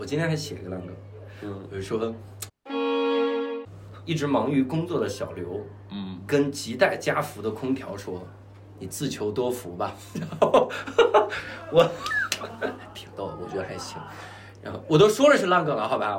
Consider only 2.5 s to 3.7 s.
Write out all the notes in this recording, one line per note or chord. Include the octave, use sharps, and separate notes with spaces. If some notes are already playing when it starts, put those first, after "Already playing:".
A#3 C#4